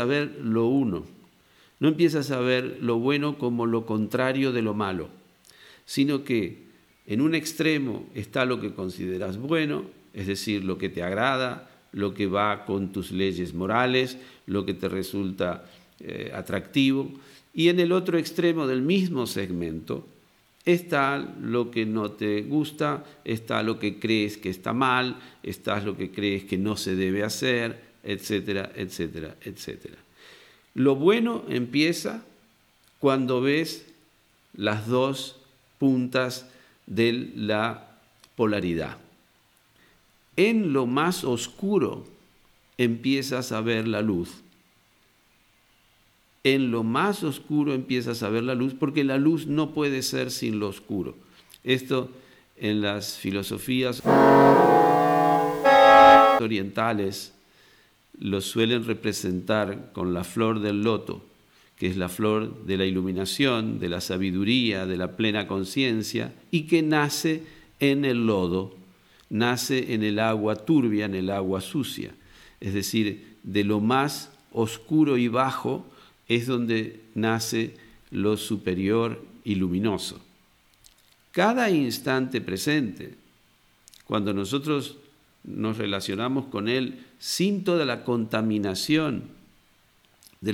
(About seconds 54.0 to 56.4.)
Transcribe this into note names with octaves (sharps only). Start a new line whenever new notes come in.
C#3 F3 F#3 A3 A#3
D3 E3
C4 C#4 A4 C#5 E5 D#6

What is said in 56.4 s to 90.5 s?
orientales lo suelen representar con la flor del loto que es la flor de la iluminación, de la sabiduría, de la plena conciencia, y que nace en el lodo, nace en el agua turbia, en el agua sucia. Es decir, de lo más oscuro y bajo es donde nace lo superior y luminoso. Cada instante presente, cuando nosotros nos relacionamos con Él sin toda la contaminación de